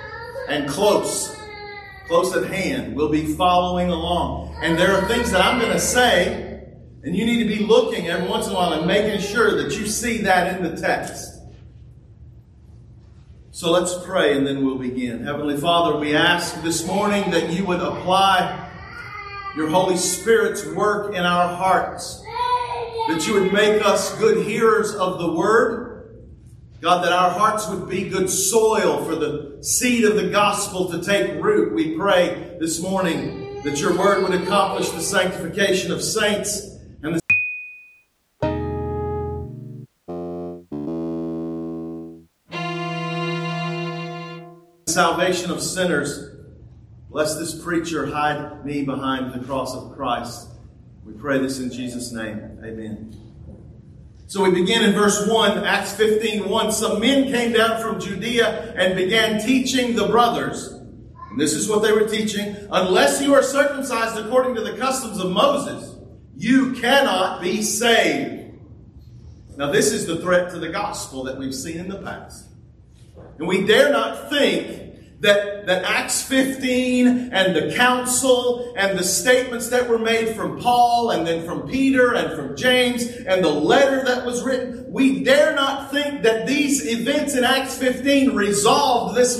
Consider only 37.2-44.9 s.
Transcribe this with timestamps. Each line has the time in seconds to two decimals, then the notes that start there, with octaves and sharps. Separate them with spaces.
37.30 D#7
38.42 E2 B2 D3 A3 D#4 G#4
40.08 F2
40.71 D2
40.87 E2
42.49 E3 F4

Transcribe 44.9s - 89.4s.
salvation of sinners. Bless this preacher, hide me behind the cross of Christ. We pray this in Jesus' name. Amen. So we begin in verse 1, Acts 15 1. Some men came down from Judea and began teaching the brothers and this is what they were teaching. Unless you are circumcised according to the customs of Moses, you cannot be saved. Now, this is the threat to the gospel that we've seen in the past. And we dare not think that, that Acts 15 and the council and the statements that were made from Paul and then from Peter and from James and the letter that was written, we dare not think that these events in Acts 15 resolved this